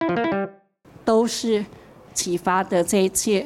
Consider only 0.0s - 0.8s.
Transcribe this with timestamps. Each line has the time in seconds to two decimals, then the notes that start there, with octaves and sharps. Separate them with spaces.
0.01 E4
0.09 F3
0.17 A#3
0.24 E4
0.32 G3